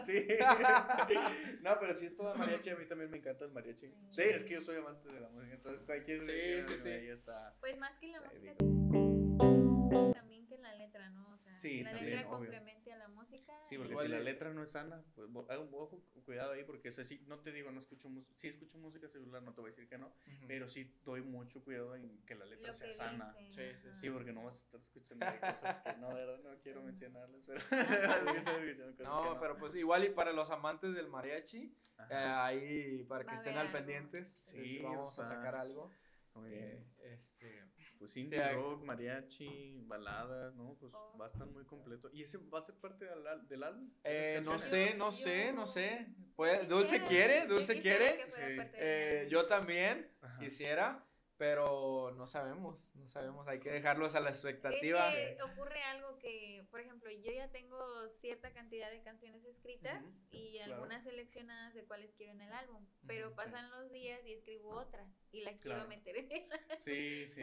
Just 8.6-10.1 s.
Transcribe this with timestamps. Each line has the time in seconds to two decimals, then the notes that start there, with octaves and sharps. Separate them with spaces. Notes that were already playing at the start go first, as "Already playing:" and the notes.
Already playing: D2 D3 G3
8.91 D2 D3 G3
9.40 C2 C3 G3 B3
9.91 C3 G3 B3